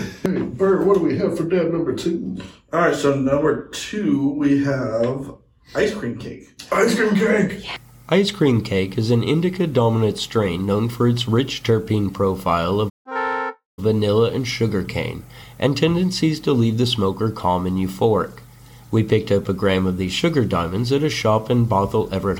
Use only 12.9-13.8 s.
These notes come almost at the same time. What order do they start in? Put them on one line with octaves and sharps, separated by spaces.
C4 A#4 A4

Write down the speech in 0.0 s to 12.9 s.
Hey, Bert, what do we have for dab number two? All right, so number two, we have ice cream cake. Ice cream cake. Ice Cream Cake is an indica dominant strain known for its rich terpene profile of